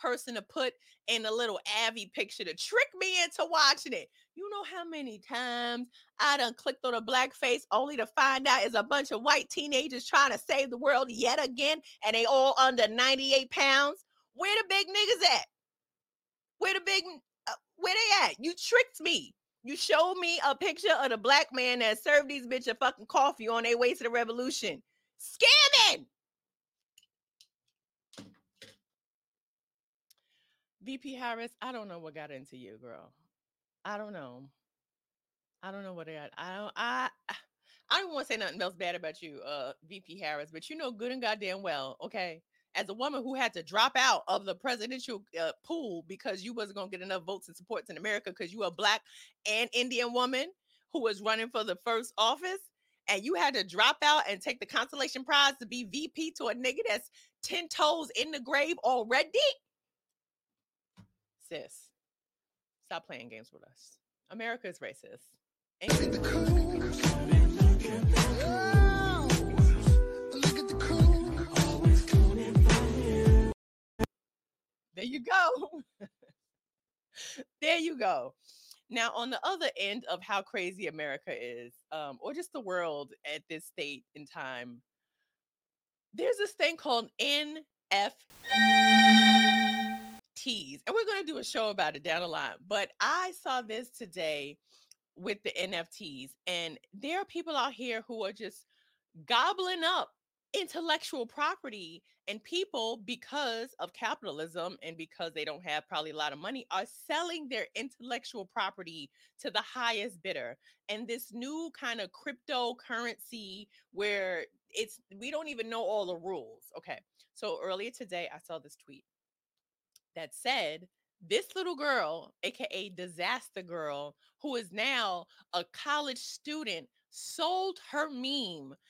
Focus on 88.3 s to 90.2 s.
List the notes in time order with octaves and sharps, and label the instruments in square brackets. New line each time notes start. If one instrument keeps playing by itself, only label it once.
[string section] A3 G5 A#6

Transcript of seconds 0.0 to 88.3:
person to put in a little Avi picture to trick me into watching it. You know how many times I done clicked on a black face only to find out is a bunch of white teenagers trying to save the world yet again, and they all under 98 pounds? Where the big niggas at? Where the big uh, where they at? You tricked me. You showed me a picture of the black man that served these bitch a fucking coffee on their way to the revolution. Scamming. VP Harris, I don't know what got into you, girl. I don't know. I don't know what I got. I don't I I don't want to say nothing else bad about you, uh, VP Harris, but you know good and goddamn well, okay, as a woman who had to drop out of the presidential uh, pool because you wasn't going to get enough votes and supports in America because you a black and Indian woman who was running for the first office and you had to drop out and take the consolation prize to be VP to a nigga that's 10 toes in the grave already? Sis, stop playing games with us. America is racist. There you go. there you go. Now, on the other end of how crazy America is, um, or just the world at this state in time, there's this thing called NFTs.